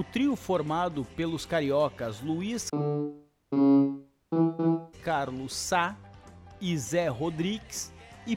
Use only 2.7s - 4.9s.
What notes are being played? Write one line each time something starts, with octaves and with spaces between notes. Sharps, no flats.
D3
C#3
E3
E3